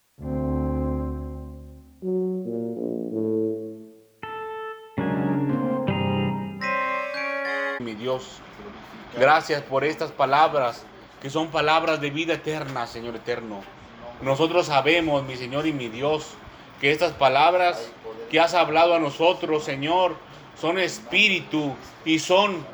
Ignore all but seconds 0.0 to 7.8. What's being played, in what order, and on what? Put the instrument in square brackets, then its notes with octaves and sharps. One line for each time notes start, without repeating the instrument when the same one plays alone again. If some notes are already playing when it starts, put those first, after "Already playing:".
[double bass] D2 C4
[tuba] F#3
A#2
A#1
A2
[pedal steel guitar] A4
[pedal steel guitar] C#3 D4 G#5 [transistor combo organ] F#3 G#3 A#4
[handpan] A3 C4 [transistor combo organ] A#3 C5
[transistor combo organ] G2 C3 [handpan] E3 [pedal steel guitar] G3 G#4 A#5
[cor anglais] C4 [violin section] C#5 D5 [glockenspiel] A#6 B6 D#7
[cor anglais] C#4 [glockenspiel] G6 D7
[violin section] G#4 F#5 C6 [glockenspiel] A6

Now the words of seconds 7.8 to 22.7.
mi Dios. Gracias por estas palabras, que son palabras de vida eterna, Señor eterno. Nosotros sabemos, mi Señor y mi Dios, que estas palabras que has hablado a nosotros, Señor, son espíritu y son